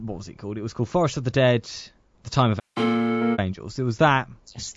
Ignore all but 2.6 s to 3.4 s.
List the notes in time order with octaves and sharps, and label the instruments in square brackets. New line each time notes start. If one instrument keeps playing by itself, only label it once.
[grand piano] A#2 [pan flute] A4
[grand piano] A#3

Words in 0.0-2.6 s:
what was it called? It was called Forest of the Dead, The Time of